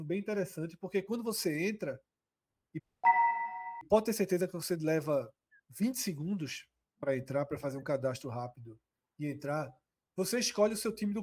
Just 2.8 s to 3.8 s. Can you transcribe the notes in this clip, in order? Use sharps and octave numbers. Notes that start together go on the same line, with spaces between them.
F#5 A#5 B6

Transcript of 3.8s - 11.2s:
pode ter certeza que você leva 20 segundos para entrar, para fazer um cadastro rápido e entrar, você escolhe o seu time do